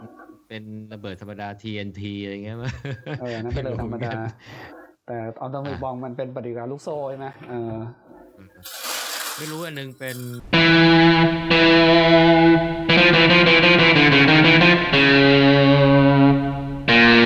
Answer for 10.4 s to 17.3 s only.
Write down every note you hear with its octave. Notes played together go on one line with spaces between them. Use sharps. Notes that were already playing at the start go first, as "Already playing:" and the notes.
E3
E3
E3
F3
E3
F3
E3
F3
E3
D3
C#3
D#3
E3
F3
C#3
A#2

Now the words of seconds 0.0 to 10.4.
เป็น ระเบิดธรรมดา TNT อะไรเงี้ยมั้ย เออนั่นเป็นระเบิดธรรมดา แต่ atomic bomb มันเป็นปฏิกิริยาลูกโซ่ใช่ไหมเออ ไม่รู้อันนึงเป็น